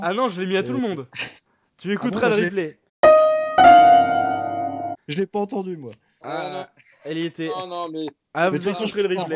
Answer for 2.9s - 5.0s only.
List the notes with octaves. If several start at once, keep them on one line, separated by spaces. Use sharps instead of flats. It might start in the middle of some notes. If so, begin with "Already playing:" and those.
D#5
F#5
F5